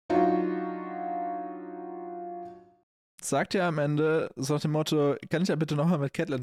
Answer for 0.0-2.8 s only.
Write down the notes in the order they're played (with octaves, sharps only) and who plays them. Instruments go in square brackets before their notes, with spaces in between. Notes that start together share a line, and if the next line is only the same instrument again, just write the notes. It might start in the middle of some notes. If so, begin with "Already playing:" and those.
[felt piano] F#3 D4 D#4 F4 F#4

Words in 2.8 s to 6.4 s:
sagt ja am Ende so nach dem Motto, kann ich ja bitte nochmal mit Catelyn